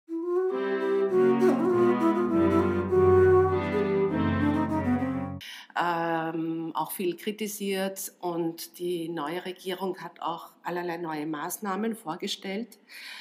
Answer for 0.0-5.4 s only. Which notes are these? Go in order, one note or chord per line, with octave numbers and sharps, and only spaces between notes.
E4
F4
F#4
G3 C4 E4 G4
G4
C#3 F#3 A#3 F#4
F#4
C4
E4
F#4
B2 G#3 B3 F4
E4
F4
F#2 D3 G3 B3 E4
E4
F4
F#2 D#3 G3 F#4
E3 G3 B3 D4
G#4
G4
F#2 C#3 E3 A3 C4 D#4
D4
D#4
F#2 C#3 F#3 D#4
B3
C4